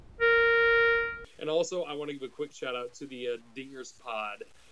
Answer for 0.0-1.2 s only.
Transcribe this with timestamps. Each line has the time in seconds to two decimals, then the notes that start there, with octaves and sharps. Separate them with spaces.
0.21 A#4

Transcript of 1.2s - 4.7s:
And also, I want to give a quick shout out to the uh, Dingers Pod.